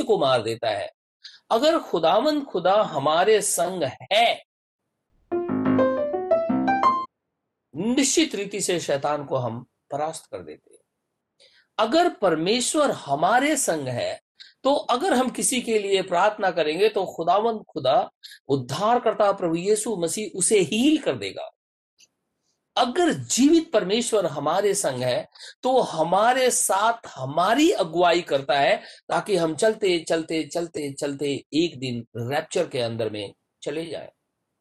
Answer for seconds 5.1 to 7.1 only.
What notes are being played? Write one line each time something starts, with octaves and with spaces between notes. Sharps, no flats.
F4
G#1
G#1
C5
D5
F#4
E5
C2
G5
C6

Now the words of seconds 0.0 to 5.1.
को मार देता है। अगर खुदावन खुदा हमारे संग है,